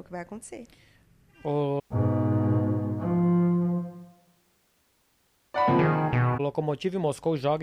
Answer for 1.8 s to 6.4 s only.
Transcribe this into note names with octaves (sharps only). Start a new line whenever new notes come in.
G#2 B2
F3
D5 F#5 B5
C3 F3 A#3
D#3 G#4
B2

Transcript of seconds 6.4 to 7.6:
Lokomotiv Moscou joga